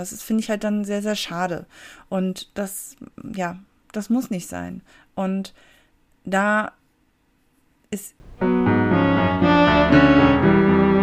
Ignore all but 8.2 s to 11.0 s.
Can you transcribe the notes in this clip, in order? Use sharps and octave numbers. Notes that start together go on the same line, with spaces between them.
F#3 B3
G#2
F3 C#4
F#2
F3 D4
D2
D3 C#4
E1
E3 G3
F2